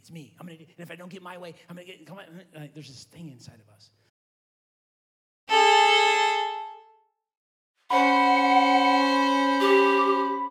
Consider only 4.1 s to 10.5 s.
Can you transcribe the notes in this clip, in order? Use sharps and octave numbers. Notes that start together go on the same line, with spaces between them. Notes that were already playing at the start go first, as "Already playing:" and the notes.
G#4 A4
C#4 C5 F#5 B5
G4